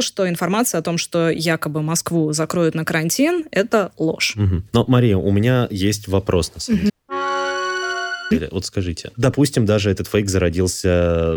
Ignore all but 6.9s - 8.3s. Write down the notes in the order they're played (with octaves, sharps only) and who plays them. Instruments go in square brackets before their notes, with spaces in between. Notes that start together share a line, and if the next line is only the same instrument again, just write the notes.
[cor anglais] C#4 [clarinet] F#4 [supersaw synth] F#6
[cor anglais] F5